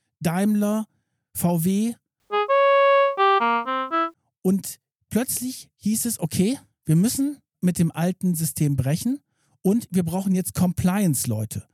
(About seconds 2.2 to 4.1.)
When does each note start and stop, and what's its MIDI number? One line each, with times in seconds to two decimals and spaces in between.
2.32 2.43 68
2.49 3.10 73
3.18 3.39 67
3.40 3.59 58
3.66 3.84 60
3.91 4.04 64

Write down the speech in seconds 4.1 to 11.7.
und plötzlich hieß es, okay, wir müssen mit dem alten System brechen und wir brauchen jetzt Compliance-Leute.